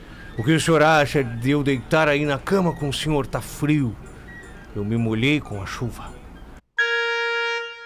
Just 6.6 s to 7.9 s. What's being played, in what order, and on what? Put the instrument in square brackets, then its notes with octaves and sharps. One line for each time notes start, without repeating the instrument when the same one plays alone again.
[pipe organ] A#4 [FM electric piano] G#6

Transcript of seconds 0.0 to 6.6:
O que o senhor acha de eu deitar aí na cama com o senhor? Tá frio. Eu me molhei com a chuva.